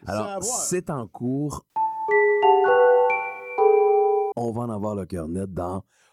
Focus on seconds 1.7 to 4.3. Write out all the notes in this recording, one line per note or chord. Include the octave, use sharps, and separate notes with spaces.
A5
G#4 B6
G4 F5 F#5 A5 F7
B4 G5 A5 C#6 F#6
D7
G#4 A4 G5 B5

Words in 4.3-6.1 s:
On va en avoir le cœur net dans